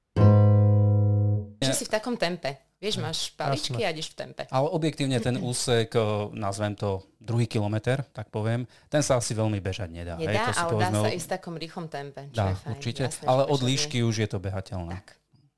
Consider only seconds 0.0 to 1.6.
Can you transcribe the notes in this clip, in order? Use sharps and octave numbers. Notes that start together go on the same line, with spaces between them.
G#2 B4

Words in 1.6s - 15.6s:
Ide o to, že si v takom tempe. Vieš, máš paličky Jasne. a ideš v tempe. Ale objektívne ten úsek, nazvem to druhý kilometr, tak poviem, ten sa asi veľmi bežať nedá. Nedá, hej, to ale dá sa ísť v takom rýchlom tempe. Dá, fajn, určite. Jasne, ale od líšky už je to behateľné. Tak,